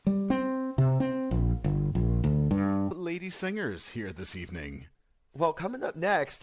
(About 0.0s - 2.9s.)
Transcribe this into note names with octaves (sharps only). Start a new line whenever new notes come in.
G3
C4
C3
C4
A#1
G1
A#1
D2
G2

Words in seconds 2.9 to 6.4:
lady singers here this evening. Well, coming up next,